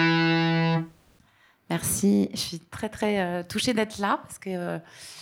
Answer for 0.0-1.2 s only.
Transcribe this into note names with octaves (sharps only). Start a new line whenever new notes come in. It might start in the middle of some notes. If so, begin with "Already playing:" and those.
Already playing: E3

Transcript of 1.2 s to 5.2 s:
Merci, je suis très très touchée d'être là parce que